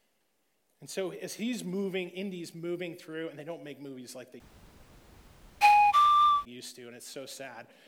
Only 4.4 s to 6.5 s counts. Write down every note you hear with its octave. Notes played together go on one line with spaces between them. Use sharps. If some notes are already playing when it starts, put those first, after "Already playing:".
G#5
D6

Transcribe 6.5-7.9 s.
used to, and it's so sad.